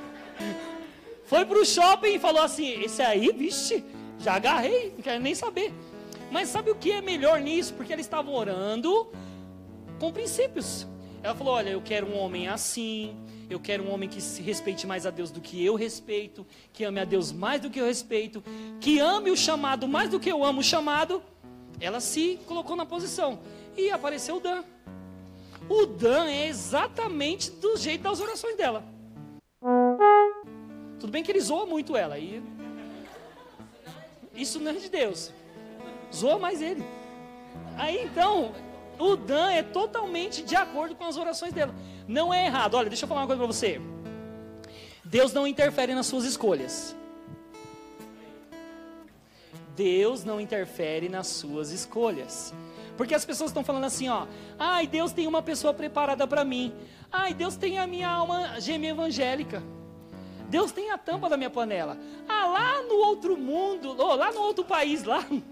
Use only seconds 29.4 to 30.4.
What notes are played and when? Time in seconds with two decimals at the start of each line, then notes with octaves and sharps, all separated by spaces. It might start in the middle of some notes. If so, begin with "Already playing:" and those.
29.65 B3
30.00 G#4